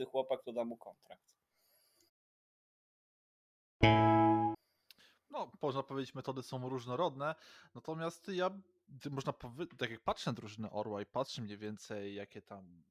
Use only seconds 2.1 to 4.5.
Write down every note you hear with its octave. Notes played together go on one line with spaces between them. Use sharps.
A2 E4 G#5